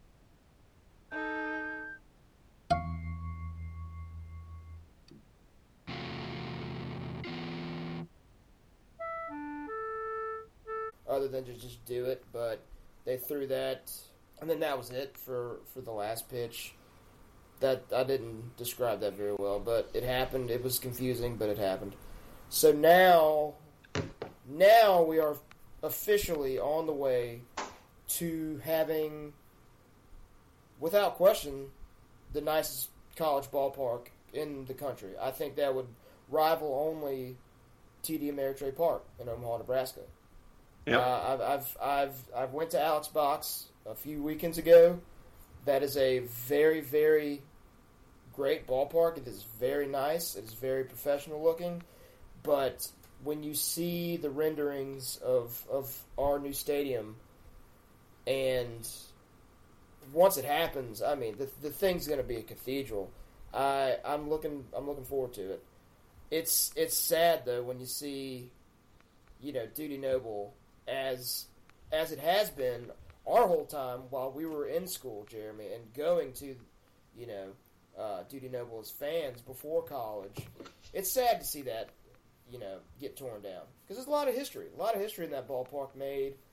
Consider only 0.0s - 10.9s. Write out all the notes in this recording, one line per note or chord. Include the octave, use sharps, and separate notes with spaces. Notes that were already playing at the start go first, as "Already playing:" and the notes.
D#4 A4 G6
E2 F5 C#6 C7
E2 C3 A3 F4 F#4
E3 B3 F4
E5
D4
A4
A4